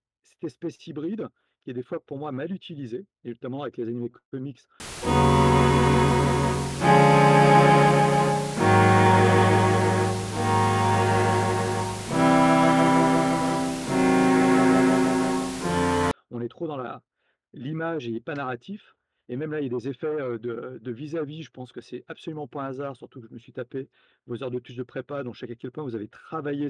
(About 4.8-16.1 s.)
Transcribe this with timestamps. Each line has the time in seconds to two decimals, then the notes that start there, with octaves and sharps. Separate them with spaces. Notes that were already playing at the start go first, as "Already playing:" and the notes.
5.04 D#2 C#3 F#3 B3 D#4
6.81 D3 F3 G#3 C#4
8.57 G#2 D#3 F#3 A#3
10.33 G#2 D#3 F#3 A#3
12.09 C3 E3 G3
13.86 C3 D#3 F#3
15.62 F2 D3 F3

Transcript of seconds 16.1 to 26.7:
on est trop dans la l'image et pas narratif et même là, il y a des effets, heu, de vis-à-vis, je pense que c'est absolument pas un hasard, surtout que je me suis tapé vos heures de tuches de prépa, donc je sais à quel point vous avez travaillé